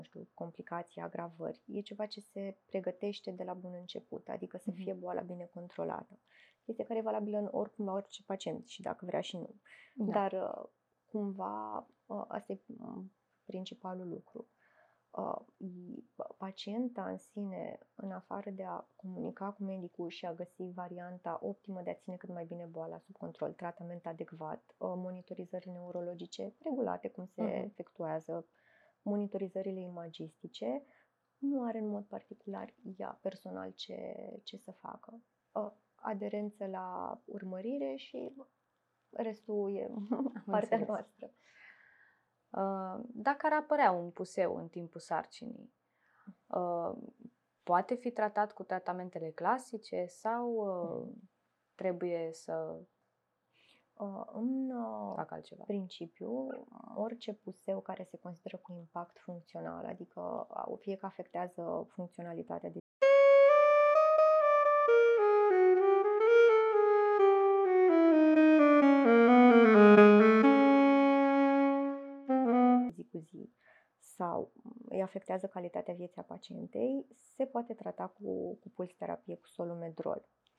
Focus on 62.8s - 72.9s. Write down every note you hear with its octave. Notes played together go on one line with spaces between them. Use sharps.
C#5
D5
D#5
D#5
D5
D5
A#4
G#4
F#4
F#4
G4
G#4
A4
A#4
A4
G#4
G4
F#4
E4
D#4
D#4
D4
C#4
A#3
B3
A#3
A3
G#3
G#3
A3
C#4
C4
A#3
B3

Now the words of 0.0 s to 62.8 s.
știu, complicații, agravări. E ceva ce se pregătește de la bun început, adică să Mhm. fie boala bine controlată. Este care e valabilă în oricum la orice pacient și dacă vrea și nu. Da. Dar uh, cumva uh, asta e mm, principalul lucru. Uh, i- Pacienta în sine, în afară de a comunica cu medicul și a găsi varianta optimă de a ține cât mai bine boala sub control, tratament adecvat, uh, monitorizări neurologice regulate, cum se Mhm. efectuează, monitorizările imagistice, nu are în mod particular ea personal ce, ce să facă. Uh, Aderență la urmărire și restul e partea înțeles. noastră. Uh, Dacă ar apărea un puseu în timpul sarcinii, uh, poate fi tratat cu tratamentele clasice sau uh, trebuie să Uh, În uh, facă altceva? principiu, orice puseu care se consideră cu impact funcțional, adică uh, fie că afectează funcționalitatea de